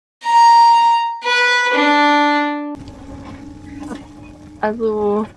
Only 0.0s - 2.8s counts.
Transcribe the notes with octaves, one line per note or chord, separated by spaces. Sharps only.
A#5
B4
D4